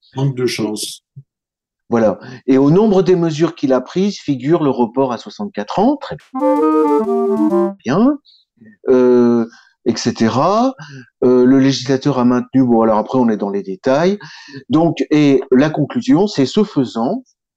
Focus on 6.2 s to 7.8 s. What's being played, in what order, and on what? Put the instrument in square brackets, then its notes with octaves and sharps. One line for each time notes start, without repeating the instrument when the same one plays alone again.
[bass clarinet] C4
[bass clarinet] D4 [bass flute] C5
[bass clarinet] D#4 [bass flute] A#4
[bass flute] A#4
[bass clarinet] D4
[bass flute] A4
[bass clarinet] A3
[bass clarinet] A#3 [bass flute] G4
[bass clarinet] A3
[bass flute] D#4
[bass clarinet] G3 [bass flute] F4